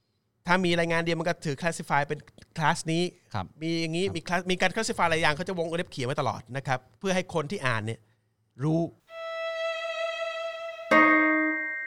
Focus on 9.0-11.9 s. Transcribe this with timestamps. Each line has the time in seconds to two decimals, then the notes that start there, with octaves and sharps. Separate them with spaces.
9.13 E5
10.91 D#4 C#5 G6 A#6 C7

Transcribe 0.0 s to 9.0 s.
ถ้ามีรายงานเดียวมันก็ถือ classify เป็น คลาสนี้ ครับมีอย่างนี้มี class มีการ classify หลายอย่างเขาจะวงเล็บเขียนไว้ตลอดนะครับ เพื่อให้คนที่อ่านเนี่ย รู้